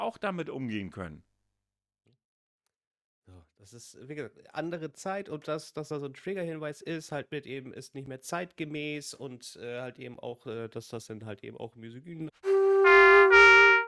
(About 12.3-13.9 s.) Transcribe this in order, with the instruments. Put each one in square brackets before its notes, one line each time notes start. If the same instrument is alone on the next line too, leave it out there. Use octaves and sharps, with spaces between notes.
[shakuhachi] G4
[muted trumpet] F4
A#4